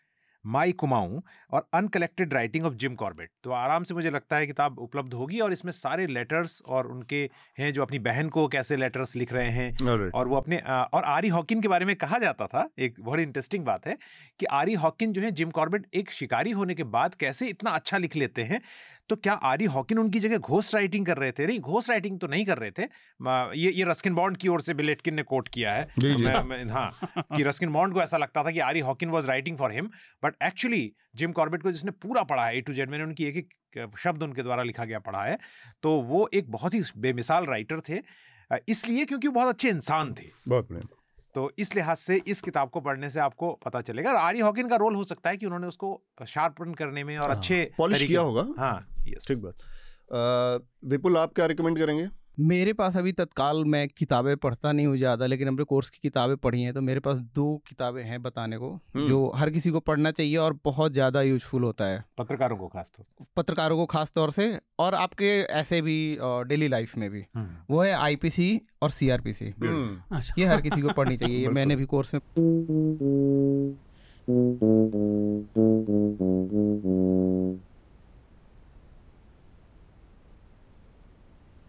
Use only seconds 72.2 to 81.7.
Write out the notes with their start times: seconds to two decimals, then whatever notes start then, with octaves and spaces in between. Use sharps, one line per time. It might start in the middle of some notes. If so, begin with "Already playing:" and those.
72.37 E3
72.69 D#3
73.01 C#3
74.28 B2
74.61 A2
74.93 G#2
75.56 A2
75.88 G#2
76.20 F#2
76.52 G#2
76.84 F#2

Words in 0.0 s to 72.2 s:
माई कुमाऊं और uncollected writing of Jim Corbett तो आराम से मुझे लगता है किताब उपलब्ध होगी और इसमें सारे लेटर्स और उनके हैं जो अपनी बहन को कैसे लेटर्स लिख रहे हैं और वो अपने और आरी हॉकिन के बारे में कहा जाता था एक बहुत इंटरेस्टिंग बात है कि आरी हॉकिन जो है जिम कॉर्बेट एक शिकारी होने के बाद कैसे इतना अच्छा लिख लेते हैं। तो क्या आरी हॉकिन उनकी जगह घोस्ट राइटिंग कर रहे थे? नहीं घोस्ट राइटिंग तो नहीं कर रहे थे। ये ये रस्किन बॉन्ड की ओर से बिलेटकिन ने कोट किया है। तो मैं, हाँ कि रस्किन बॉन्ड को ऐसा लगता था कि Ari Hawkin was writing for him but actually Jim Corbett को जिसने पूरा पढ़ा है ए टू जेड मैंने उनकी एक एक शब्द उनके द्वारा लिखा गया पढ़ा है तो वो एक बहुत ही बेमिसाल राइटर थे इसलिए क्योंकि बहुत अच्छे इंसान थे। बहुत तो इस लिहाज से इस किताब को पढ़ने से आपको पता चलेगा और आर्य हॉकिन का रोल हो सकता है कि उन्होंने उसको शार्पन करने में और हाँ, अच्छे पॉलिश किया होगा। हाँ ठीक बात। विपुल आप क्या रिकमेंड करेंगे? मेरे पास अभी तत्काल मैं किताबें पढ़ता नहीं हूँ ज़्यादा लेकिन हमने कोर्स की किताबें पढ़ी हैं तो मेरे पास दो किताबें हैं बताने को हम्म। जो हर किसी को पढ़ना चाहिए और बहुत ज़्यादा यूजफुल होता है। पत्रकारों को खास तौर से। पत्रकारों को खास तौर से और आपके ऐसे भी डेली लाइफ में भी। हम्म। वो है आईपीसी और सीआरपीसी हम्म। अच्छा। ये हर किसी को पढ़नी चाहिए ये मैंने भी कोर्स में